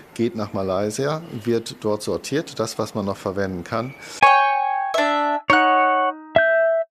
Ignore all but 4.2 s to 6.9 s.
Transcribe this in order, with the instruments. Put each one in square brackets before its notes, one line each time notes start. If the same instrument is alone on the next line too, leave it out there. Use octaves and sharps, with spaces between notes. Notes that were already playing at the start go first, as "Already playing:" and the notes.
[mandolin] C#5 G5 [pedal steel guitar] G#5
[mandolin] D4 E5
[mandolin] D#4 F#6 [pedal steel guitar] C#5 F#5
[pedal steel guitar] E5 G6